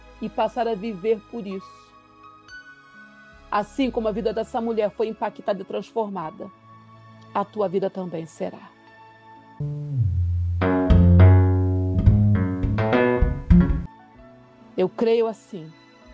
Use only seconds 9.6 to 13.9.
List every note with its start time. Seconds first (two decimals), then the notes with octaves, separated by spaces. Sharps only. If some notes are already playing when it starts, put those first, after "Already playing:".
Already playing: D3
10.03 F2
10.61 F#2
10.90 F2
11.19 F#2
11.98 F#2
12.06 G#2
12.35 F#2
12.63 G#2
12.78 A2
12.92 B2
13.22 C#3
13.50 F3
13.60 C#3
13.69 D3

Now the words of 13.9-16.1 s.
Eu creio assim